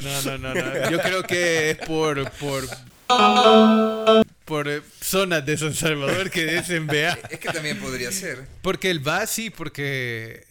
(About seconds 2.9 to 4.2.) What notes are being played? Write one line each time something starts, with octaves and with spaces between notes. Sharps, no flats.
B3
G#3
B3
A3
A3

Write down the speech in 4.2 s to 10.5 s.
por eh, zonas de San Salvador que dicen vea. Es que también podría ser. Porque el va sí, porque...